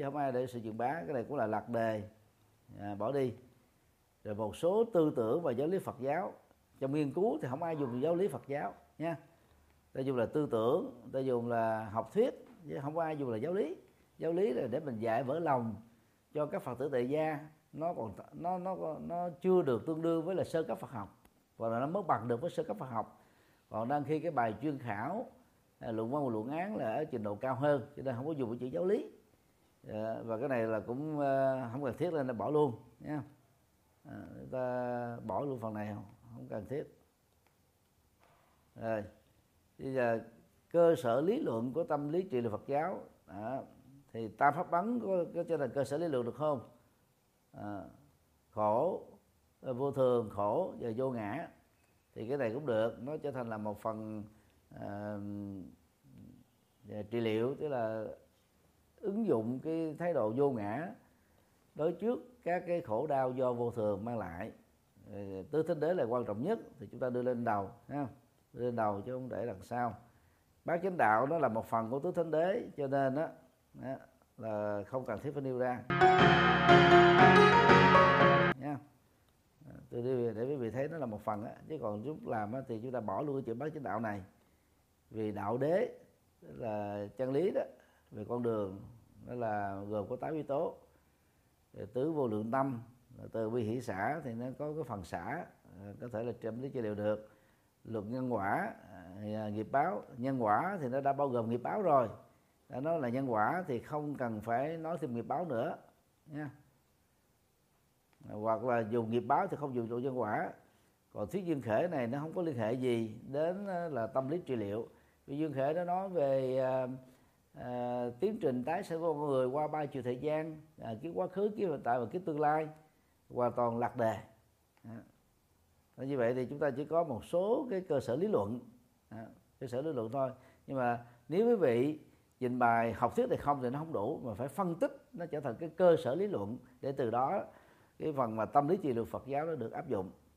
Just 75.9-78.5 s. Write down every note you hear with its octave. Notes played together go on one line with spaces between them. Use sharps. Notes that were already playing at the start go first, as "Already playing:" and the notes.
Already playing: C#3 F3
F#4
D#2 C#3 F3
D#2 C#3 F3 F4
F4
F2 C#3 F#3 F#4
G#4
A#4
F2 C#3 F#3 A#4
C#5
D#2 C#3 F3 C#5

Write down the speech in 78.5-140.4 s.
nha. Ờ, tôi đi để quý vị thấy nó là một phần á chứ còn chúng làm á, thì chúng ta bỏ luôn cái chữ bát chánh đạo này. Vì đạo đế là chân lý đó về con đường đó là gồm có tám yếu tố tứ vô lượng tâm từ bi hỷ xã thì nó có cái phần xã à, có thể là trên lý trị liệu được. Luật nhân quả à, nghiệp báo, nhân quả thì nó đã bao gồm nghiệp báo rồi. Đã nói là nhân quả thì không cần phải nói thêm nghiệp báo nữa, nha. Hoặc là dùng nghiệp báo thì không dùng luật nhân quả. Còn thuyết duyên khể này nó không có liên hệ gì đến à, là tâm lý trị liệu. Vì duyên khể nó nói về à, tiến trình tái sinh của con người qua ba chiều thời gian à, cái quá khứ cái hiện tại và cái tương lai hoàn toàn lạc đề. À. như vậy thì chúng ta chỉ có một số cái cơ sở lý luận. À, cơ sở lý luận thôi. Nhưng mà nếu quý vị trình bày học thuyết thì không thì nó không đủ mà phải phân tích nó trở thành cái cơ sở lý luận để từ đó cái phần mà tâm lý trị liệu Phật giáo nó được áp dụng.